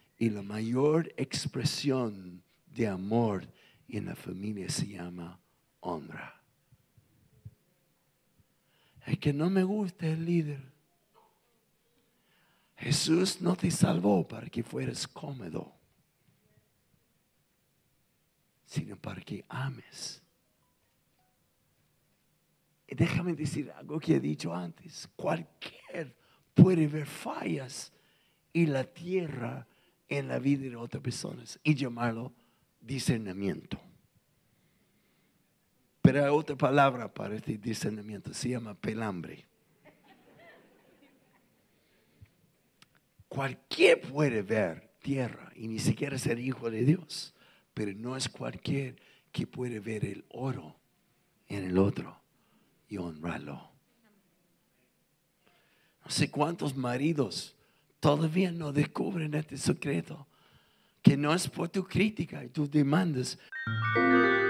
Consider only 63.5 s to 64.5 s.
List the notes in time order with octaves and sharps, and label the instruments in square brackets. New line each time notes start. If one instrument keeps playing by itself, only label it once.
[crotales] G6 A#6
[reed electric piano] A2 [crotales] F6
[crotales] D6 F#6 C#7
[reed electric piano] C4 F4 A#4 [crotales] B6
[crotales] D#6 G6 A6
[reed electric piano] G4 [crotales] F#6 A6 B6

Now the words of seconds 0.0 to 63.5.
y la mayor expresión de amor en la familia se llama honra. Es que no me gusta el líder. Jesús no te salvó para que fueras cómodo, sino para que ames. Déjame decir algo que he dicho antes. Cualquier puede ver fallas y la tierra en la vida de otras personas y llamarlo discernimiento. Pero hay otra palabra para este discernimiento, se llama pelambre. Cualquier puede ver tierra y ni siquiera ser hijo de Dios, pero no es cualquier que puede ver el oro en el otro y honrarlo. No sé cuántos maridos todavía no descubren este secreto que no es por tu crítica y tus demandas